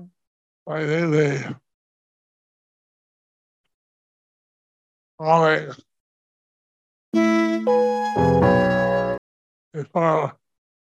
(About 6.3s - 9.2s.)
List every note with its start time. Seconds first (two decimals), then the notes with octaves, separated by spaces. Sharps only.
7.14 A3 E4
7.67 B4 G#5
8.16 F2 C3 G#4 B4
8.42 B1 C#5 G5 B5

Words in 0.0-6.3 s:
I think they always